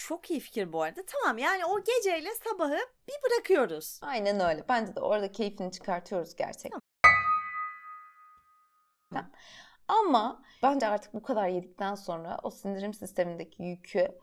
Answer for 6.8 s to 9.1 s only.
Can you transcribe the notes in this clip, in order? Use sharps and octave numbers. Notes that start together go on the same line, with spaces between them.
D#6 B6 C#7